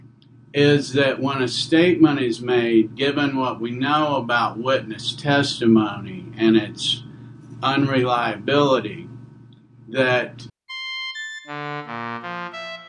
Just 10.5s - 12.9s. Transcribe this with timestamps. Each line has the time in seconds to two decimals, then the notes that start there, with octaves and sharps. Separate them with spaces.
10.69 C6
11.14 A6
11.47 D3
11.87 A#2
12.23 F3
12.52 E5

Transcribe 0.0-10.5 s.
is that when a statement is made, given what we know about witness testimony and its unreliability, that